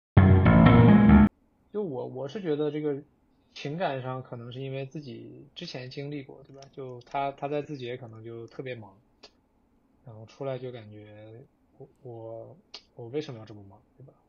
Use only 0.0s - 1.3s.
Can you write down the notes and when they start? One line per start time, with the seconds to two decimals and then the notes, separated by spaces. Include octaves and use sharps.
0.17 F#2
0.45 A1
0.69 A#2
0.88 G#3
1.08 D2